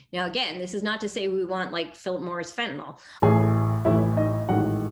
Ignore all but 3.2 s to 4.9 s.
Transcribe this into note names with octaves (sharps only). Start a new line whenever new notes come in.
A1 A2 E3 G#4 G#5
A1 A2 E3 E4 E5
D#4 D#5
A1 G#2 D#3 F#4 F#5